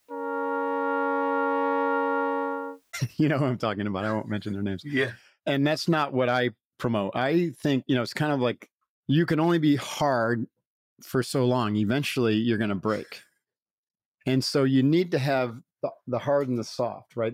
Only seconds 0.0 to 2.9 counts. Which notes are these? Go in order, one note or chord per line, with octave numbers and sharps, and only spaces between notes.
C#4 A#4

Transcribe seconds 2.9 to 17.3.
you know who I'm talking about. I won't mention their names. Yeah. And that's not what I promote. I think, you know, it's kind of like you can only be hard for so long. Eventually you're going to break. And so you need to have the, the, hard and the soft, right?